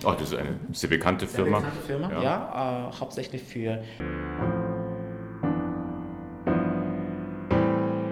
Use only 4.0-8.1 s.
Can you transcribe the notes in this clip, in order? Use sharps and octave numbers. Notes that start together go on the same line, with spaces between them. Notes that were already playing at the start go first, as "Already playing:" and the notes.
Already playing: D2 D3 F3 B3
A1 A2 F3 C4
G1 F2 E3 B3 D4
A1 G2 F3 B3 E4
A2 E3 G3 C4